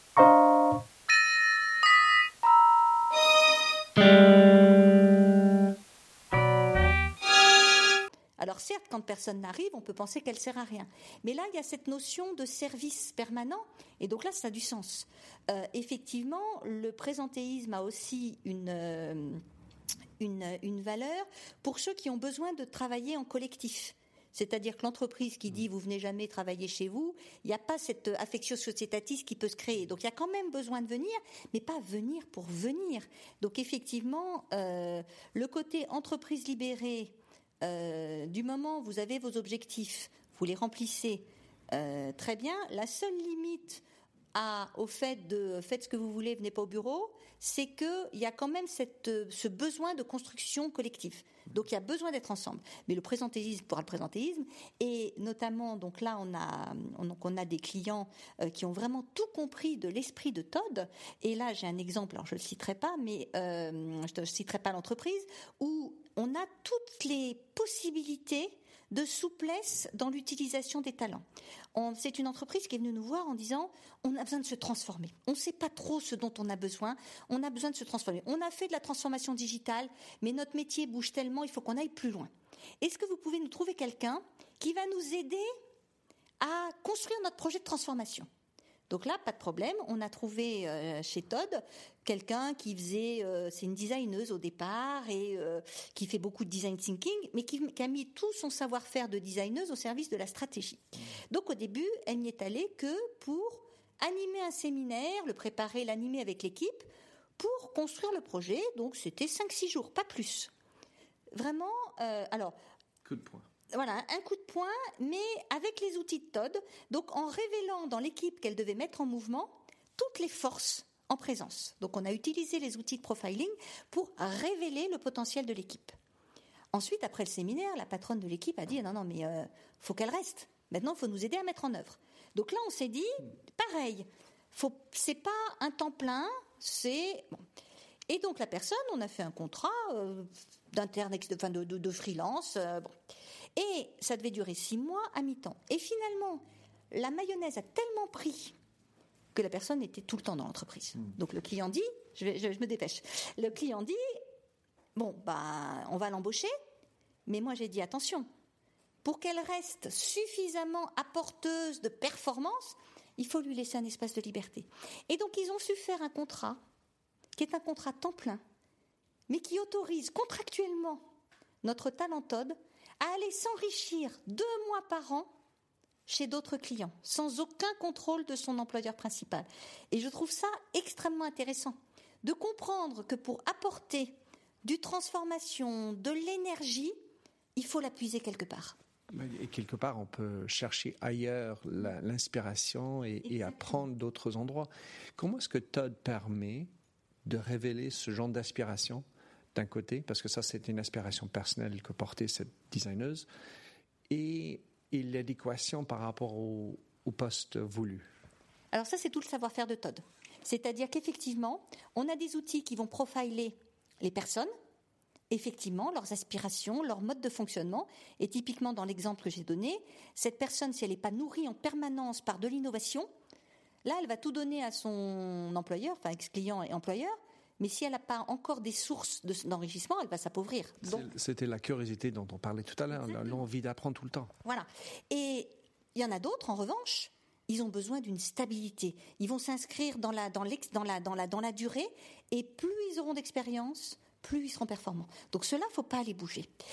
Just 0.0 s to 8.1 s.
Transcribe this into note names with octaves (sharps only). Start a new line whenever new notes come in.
D4 C5 D#5 F5 A#5 C#6
E6 A6 A#6 D#7
D#6 B6
A#5 B5 E6
D#5 D#6
G3 G#3
B2 F#3 D5 B5
D#2 E3 G4
G4 D#6 F6 G#6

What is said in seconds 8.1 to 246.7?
alors certes, quand personne n'arrive, on peut penser qu'elle sert à rien. Mais là, il y a cette notion de service permanent, et donc là, ça a du sens. Euh, effectivement, le présentéisme a aussi une, euh, une, une valeur pour ceux qui ont besoin de travailler en collectif. C'est-à-dire que l'entreprise qui dit vous venez jamais travailler chez vous, il n'y a pas cette affection sociétatis qui peut se créer. Donc il y a quand même besoin de venir, mais pas venir pour venir. Donc effectivement, euh, le côté entreprise libérée, euh, du moment où vous avez vos objectifs, vous les remplissez euh, très bien. La seule limite au fait de faites ce que vous voulez, venez pas au bureau, c'est qu'il y a quand même cette, ce besoin de construction collective. Donc il y a besoin d'être ensemble. Mais le présentéisme pour le présentéisme, et notamment, donc là on a, on, on a des clients euh, qui ont vraiment tout compris de l'esprit de Todd. Et là j'ai un exemple, alors je le citerai pas, mais euh, je ne citerai pas l'entreprise, où on a toutes les possibilités de souplesse dans l'utilisation des talents. C'est une entreprise qui est venue nous voir en disant on a besoin de se transformer. On ne sait pas trop ce dont on a besoin. On a besoin de se transformer. On a fait de la transformation digitale, mais notre métier bouge tellement, il faut qu'on aille plus loin. Est-ce que vous pouvez nous trouver quelqu'un qui va nous aider à construire notre projet de transformation? Donc là, pas de problème. On a trouvé euh, chez Todd quelqu'un qui faisait, euh, c'est une designeuse au départ et euh, qui fait beaucoup de design thinking, mais qui, qui a mis tout son savoir-faire de designeuse au service de la stratégie. Donc au début, elle n'y est allée que pour animer un séminaire, le préparer, l'animer avec l'équipe, pour construire le projet. Donc c'était 5-6 jours, pas plus. Vraiment, alors. Coup de poing voilà, un coup de poing, mais avec les outils de Todd, donc en révélant dans l'équipe qu'elle devait mettre en mouvement toutes les forces en présence. Donc on a utilisé les outils de profiling pour révéler le potentiel de l'équipe. Ensuite, après le séminaire, la patronne de l'équipe a dit non, non, mais euh, faut qu'elle reste. Maintenant, il faut nous aider à mettre en œuvre. Donc là, on s'est dit pareil. C'est pas un temps plein, c'est. Et donc la personne, on a fait un contrat euh, d'interne, de, de, freelance. Euh, et ça devait durer six mois à mi-temps. Et finalement, la mayonnaise a tellement pris que la personne était tout le temps dans l'entreprise. Hmm. Donc le client dit, je, vais, je, me dépêche, le client dit, bon, bah, on va l'embaucher, mais moi j'ai dit attention, pour qu'elle reste suffisamment apporteuse de performance, il faut lui laisser un espace de liberté. Et donc ils ont su faire un contrat qui est un contrat temps plein, mais qui autorise contractuellement notre talentode à aller s'enrichir deux mois par an chez d'autres clients, sans aucun contrôle de son employeur principal. Et je trouve ça extrêmement intéressant de comprendre que pour apporter du transformation, de l'énergie, il faut l'appuiser quelque part. Et quelque part, on peut chercher ailleurs l'inspiration et, et, apprendre d'autres endroits. Comment est-ce que Todd permet de révéler ce genre d'aspiration? D'un côté, parce que ça c'est une aspiration personnelle que portait cette designeuse, et, l'adéquation par rapport au, poste voulu. Alors ça c'est tout le savoir-faire de Todd. C'est-à-dire qu'effectivement, on a des outils qui vont profiler les personnes, effectivement, leurs aspirations, leur mode de fonctionnement. Et typiquement, dans l'exemple que j'ai donné, cette personne, si elle n'est pas nourrie en permanence par de l'innovation, là, elle va tout donner à son employeur, enfin ex-client et employeur, mais si elle n'a pas encore des sources d'enrichissement, elle va s'appauvrir. C'était la curiosité dont on parlait tout à l'heure, l'envie d'apprendre tout le temps. Voilà. Et il y en a d'autres, en revanche, ils ont besoin d'une stabilité. Ils vont s'inscrire dans la, dans, dans, la, dans, la, dans la durée, et plus ils auront d'expérience, plus ils seront performants. Donc cela, faut pas les bouger.